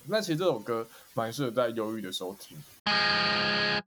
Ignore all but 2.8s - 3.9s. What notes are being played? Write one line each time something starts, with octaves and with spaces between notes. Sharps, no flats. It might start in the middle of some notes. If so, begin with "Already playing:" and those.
F3 G#3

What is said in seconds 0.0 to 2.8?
那其实这首歌蛮适合在忧郁的时候听，